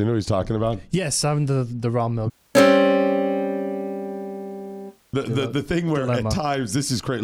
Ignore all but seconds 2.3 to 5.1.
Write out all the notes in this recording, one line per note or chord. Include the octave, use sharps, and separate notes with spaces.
G3 C4 C#4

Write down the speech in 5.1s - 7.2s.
The, the, the thing where dilemma. at times this is great.